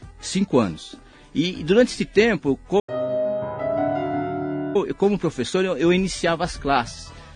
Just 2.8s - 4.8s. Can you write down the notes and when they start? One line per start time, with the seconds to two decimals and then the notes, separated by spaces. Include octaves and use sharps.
2.88 C3 D#5
3.06 G#3
3.24 G#3
3.42 C#2
3.59 D3 E5
3.77 D3 F#5
3.95 F#3 F5
4.13 D3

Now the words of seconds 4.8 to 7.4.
como professor, eu, eu iniciava as classes.